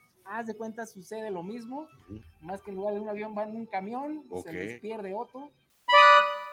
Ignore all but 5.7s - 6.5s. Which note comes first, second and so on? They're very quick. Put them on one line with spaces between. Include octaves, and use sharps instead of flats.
B5 D5 D#6 F#6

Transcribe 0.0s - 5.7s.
haz de cuenta, sucede lo mismo, más que en lugar de un avión van en un camión, se les pierde otro